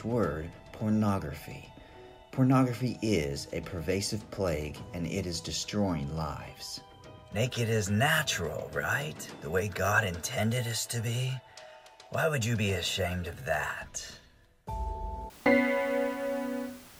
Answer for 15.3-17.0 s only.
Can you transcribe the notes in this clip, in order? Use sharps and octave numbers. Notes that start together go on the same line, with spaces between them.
B3 C#4 B6 C7